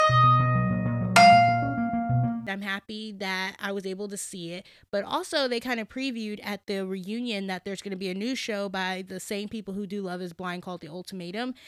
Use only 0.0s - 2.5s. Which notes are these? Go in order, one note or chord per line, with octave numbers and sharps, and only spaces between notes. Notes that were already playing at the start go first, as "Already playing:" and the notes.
Already playing: D#5
B2
B2
B2
F#3
A#2
A#2
F#3
G#3 F5
A#2
A#2
C#4
A#3
A#3
B2
A#3